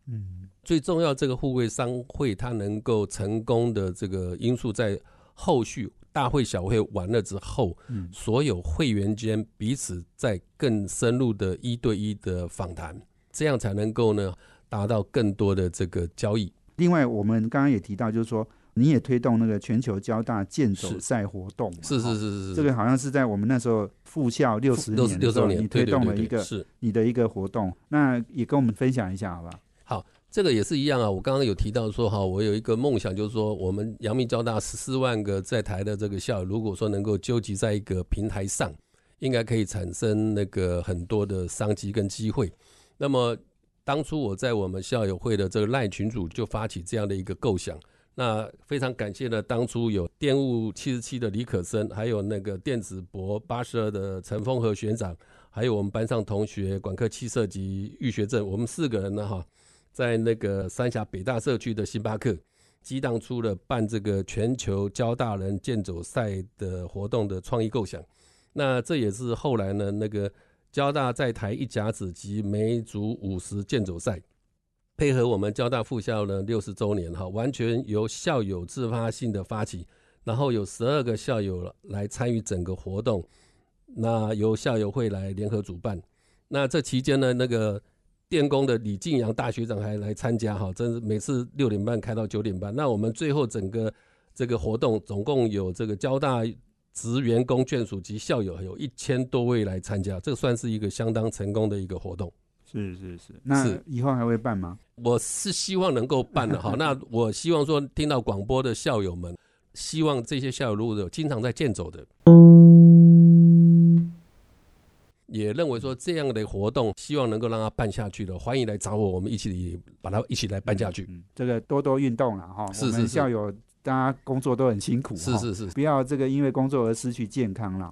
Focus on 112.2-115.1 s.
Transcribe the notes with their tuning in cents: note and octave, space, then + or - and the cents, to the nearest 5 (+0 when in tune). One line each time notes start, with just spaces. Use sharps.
E3 +35